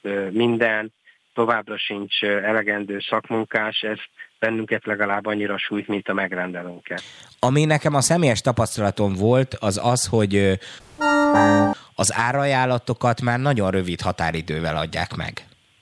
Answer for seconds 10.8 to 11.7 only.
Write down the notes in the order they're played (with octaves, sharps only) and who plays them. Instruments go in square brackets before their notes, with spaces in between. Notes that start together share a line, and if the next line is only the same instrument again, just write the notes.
[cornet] D4 [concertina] A#5 F6
[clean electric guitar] G#2 [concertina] G5 A#5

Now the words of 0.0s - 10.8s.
minden, továbbra sincs elegendő szakmunkás, ez bennünket legalább annyira sújt, mint a megrendelőnket. Ami nekem a személyes tapasztalatom volt, az az, hogy